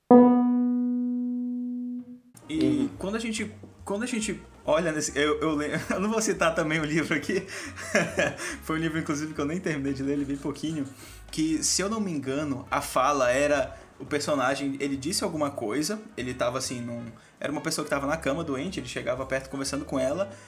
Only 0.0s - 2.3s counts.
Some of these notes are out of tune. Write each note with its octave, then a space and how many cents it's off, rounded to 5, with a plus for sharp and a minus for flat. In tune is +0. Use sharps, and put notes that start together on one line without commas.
B3 -10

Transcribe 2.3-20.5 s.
E uhum. quando a gente quando a gente olha nesse eu, eu, eu não vou citar também o livro aqui. Foi um livro inclusive que eu nem terminei de ler, ele bem pouquinho, que se eu não me engano, a fala era o personagem, ele disse alguma coisa, ele tava assim num era uma pessoa que estava na cama doente, ele chegava perto conversando com ela